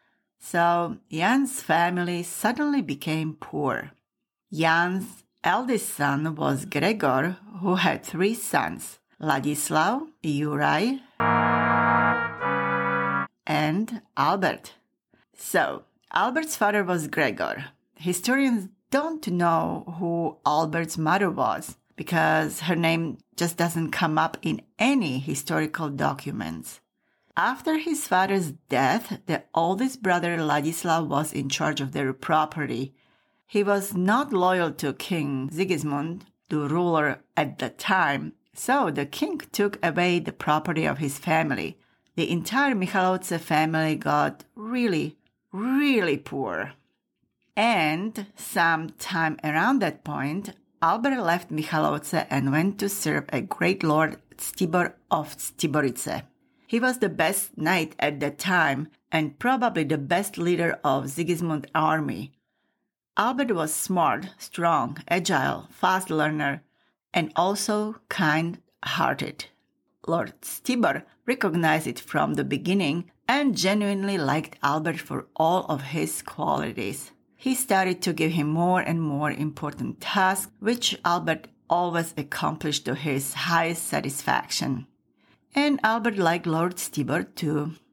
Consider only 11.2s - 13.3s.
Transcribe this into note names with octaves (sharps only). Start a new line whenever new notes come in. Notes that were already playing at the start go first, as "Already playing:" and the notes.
Already playing: G#2 E3 A#3 A#4
C#3 G3 C#4 B4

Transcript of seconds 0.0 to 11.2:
So Jan's family suddenly became poor. Jan's eldest son was Gregor, who had three sons, Ladislav, Juraj,